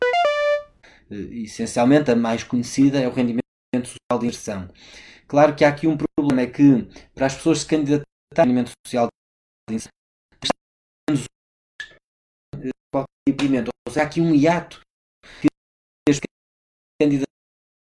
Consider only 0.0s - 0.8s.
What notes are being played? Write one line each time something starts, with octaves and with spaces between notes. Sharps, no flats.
B4
F5
D5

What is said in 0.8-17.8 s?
Eh, essencialmente a mais conhecida é o rendimento social de inserção. Claro que há aqui um problema, é que para as pessoas se candidatarem ao rendimento social de inserção, qualquer impedimento. Ou seja, há aqui um hiato que as candidatas